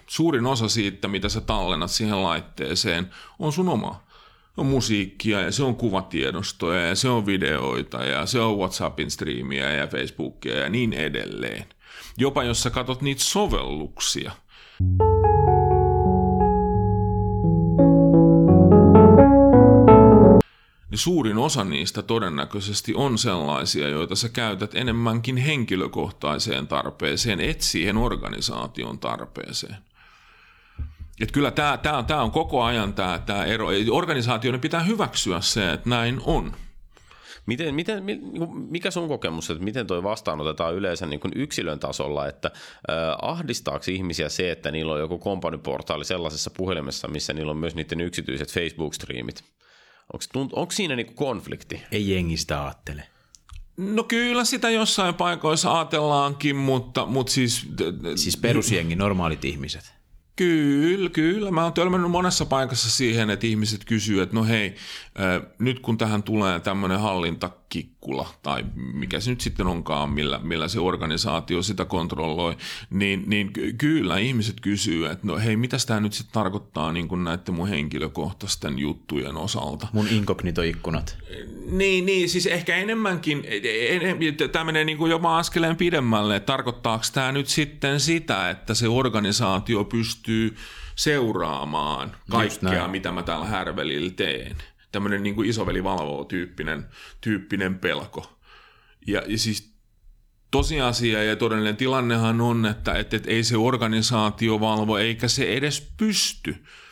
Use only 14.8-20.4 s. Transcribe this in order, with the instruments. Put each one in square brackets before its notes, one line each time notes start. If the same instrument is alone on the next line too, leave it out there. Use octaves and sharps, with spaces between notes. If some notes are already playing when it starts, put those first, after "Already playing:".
Already playing: [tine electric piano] F#2
C#2 A4 A5
G#4 G#5
C#3
F#4 F#5
C#2 F#4 F#5
F#3
A1 G#4 G#5
G#2
A1
E3
E3 C#4 C#5
E3
F#2 F#3 F#4
G#3 G#4
F#2
A3 A4
B1 C#4 C#5
A2 B3 B4
B1 A3 A4
G#3 G#4
F#3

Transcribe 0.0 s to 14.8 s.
Suurin osa siitä, mitä sä tallennat siihen laitteeseen, on sun oma on musiikkia ja se on kuvatiedostoja ja se on videoita ja se on WhatsAppin striimiä ja Facebookia ja niin edelleen. Jopa jos sä katsot niitä sovelluksia,